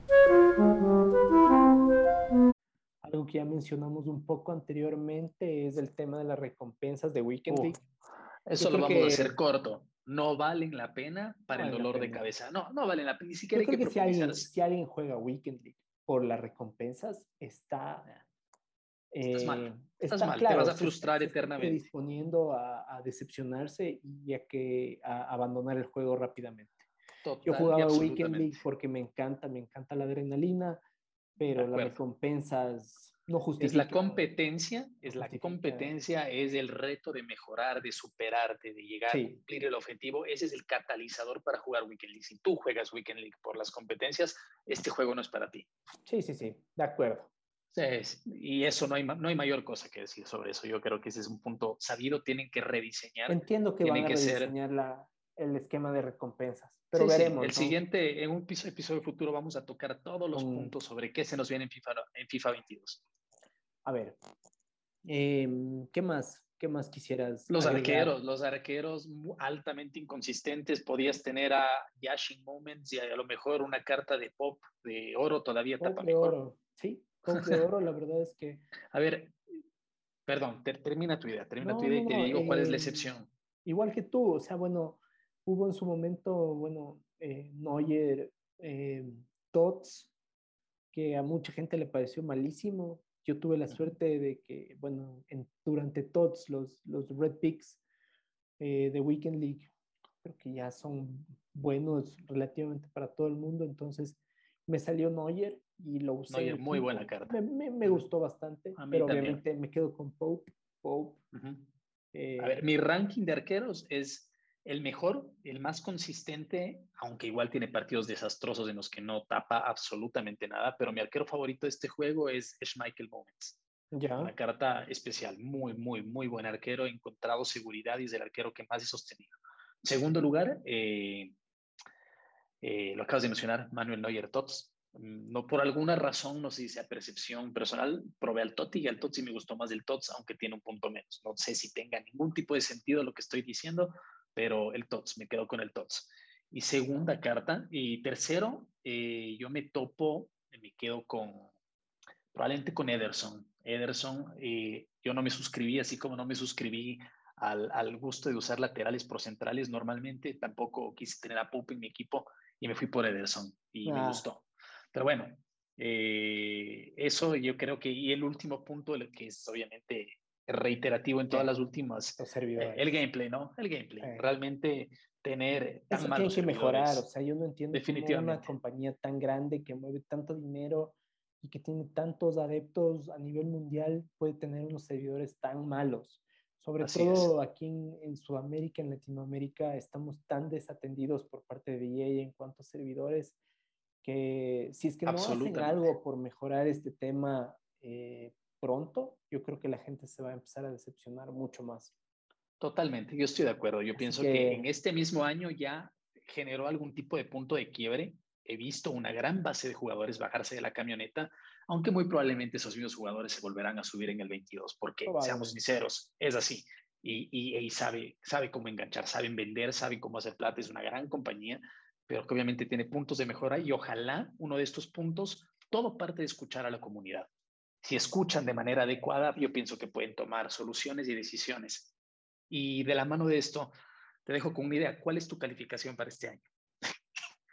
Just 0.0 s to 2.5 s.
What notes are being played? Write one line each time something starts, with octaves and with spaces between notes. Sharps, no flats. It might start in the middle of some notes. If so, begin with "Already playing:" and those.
C#5
F4
G#3
G3
B4
E4
C4
C5
F5
B3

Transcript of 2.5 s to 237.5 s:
algo que ya mencionamos un poco anteriormente es el tema de las recompensas de Weekend League. Eso lo vamos a hacer corto. No valen la pena para el dolor de cabeza. No, no valen la pena. Ni siquiera que, si, alguien, si alguien juega Weekend League por las recompensas, está Estás mal. Eh, Estás mal. te vas a frustrar eternamente. Disponiendo a, decepcionarse y a, que, a abandonar el juego rápidamente. Yo jugaba Weekend League porque me encanta, me encanta la adrenalina, pero las recompensas no justifican. Es la competencia, es la competencia, es el reto de mejorar, de superarte, de llegar a cumplir el objetivo. Ese es el catalizador para jugar Weekend League. Si tú juegas Weekend League por las competencias, este juego no es para ti. Sí, sí, sí, de acuerdo. Sí, y eso no hay, no hay mayor cosa que decir sobre eso. Yo creo que ese es un punto sabido. Tienen que rediseñar. Entiendo que van a rediseñar la, el esquema de recompensas, pero veremos. El siguiente, en un episodio futuro, vamos a tocar todos los puntos sobre qué se nos viene en FIFA, en FIFA 22. A ver, em, ¿qué más? ¿Qué más quisieras? Los arqueros, los arqueros altamente inconsistentes. Podías tener a Yashing Moments y a, lo mejor una carta de pop de oro todavía tapa mejor. Oro. Sí, de oro, la verdad es que... A ver, perdón, termina tu idea, termina tu idea y te digo cuál es la eh, excepción. Igual que tú, o sea, bueno, hubo en su momento, bueno, eh, Neuer, eh, Tots, que a mucha gente le pareció malísimo. Yo tuve la suerte de que, bueno, durante Tots, los, los Red Picks eh, de Weekend League, creo que ya son buenos relativamente para todo el mundo, entonces me salió Neuer y lo usé. muy buena carta. Me, gustó bastante, pero obviamente me quedo con Pope. Pope. Eh, a ver, mi ranking de arqueros es el mejor, el más consistente, aunque igual tiene partidos desastrosos en los que no tapa absolutamente nada, pero mi arquero favorito de este juego es Schmeichel Moments. Ya. Una carta especial, muy, muy, muy buen arquero, encontrado seguridad y es el arquero que más he sostenido. Segundo lugar, eh, eh, lo acabas de mencionar, Manuel Neuer Tots. Mm, no por alguna razón, no sé si sea percepción personal, probé al Totti y al Totti me gustó más el Tots, aunque tiene un punto menos. No sé si tenga ningún tipo de sentido lo que estoy diciendo, pero el Tots, me quedo con el Tots. Y segunda carta, y tercero, eh, yo me topo, me quedo con, probablemente con Ederson. Ederson, eh, yo no me suscribí, así como no me suscribí al, al, gusto de usar laterales procentrales normalmente, tampoco quise tener a Pope en mi equipo y me fui por Ederson y me ah. gustó. Pero bueno, eh, eso yo creo que, y el último punto, que es obviamente reiterativo en todas las últimas, eh, el gameplay, ¿no? El gameplay. Realmente tener tan Eso tiene que mejorar, o sea, yo no entiendo Definitivamente. una compañía tan grande que mueve tanto dinero y que tiene tantos adeptos a nivel mundial puede tener unos servidores tan malos. Sobre todo aquí en, en, Sudamérica, en Latinoamérica, estamos tan desatendidos por parte de EA en cuanto a servidores que si es que no hacen algo por mejorar este tema eh, pronto, yo creo que la gente se va a empezar a decepcionar mucho más. Totalmente, yo estoy de acuerdo. Yo pienso que... en este mismo año ya generó algún tipo de punto de quiebre. He visto una gran base de jugadores bajarse de la camioneta, aunque muy probablemente esos mismos jugadores se volverán a subir en el 22, porque seamos sinceros, es así. Y, y, sabe, sabe cómo enganchar, saben vender, saben cómo hacer plata, es una gran compañía, pero que obviamente tiene puntos de mejora y ojalá uno de estos puntos, todo parte de escuchar a la comunidad. Si escuchan de manera adecuada, yo pienso que pueden tomar soluciones y decisiones. Y de la mano de esto, te dejo con una idea. ¿Cuál es tu calificación para este año?